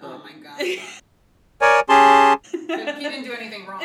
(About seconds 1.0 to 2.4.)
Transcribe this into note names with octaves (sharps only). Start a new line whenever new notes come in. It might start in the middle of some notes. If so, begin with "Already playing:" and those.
A#4 C#5 D5 G#5
C#4 G4 G#4 A5 C6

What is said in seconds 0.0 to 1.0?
Oh my god. he